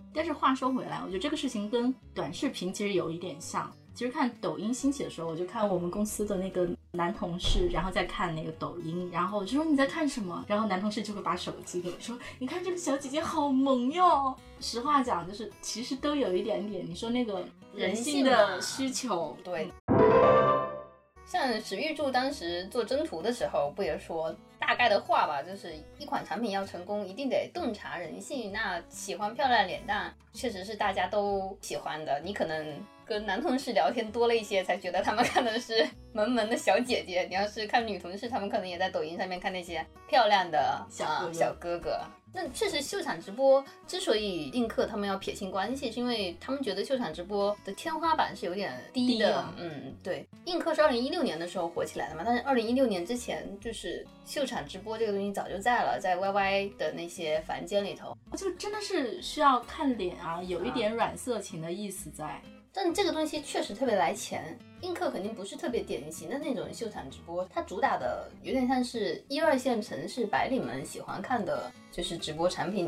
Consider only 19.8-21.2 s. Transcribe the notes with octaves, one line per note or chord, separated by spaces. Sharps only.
C#2 C3 E3 G3
A4 B4
A#4 C5
C5 D5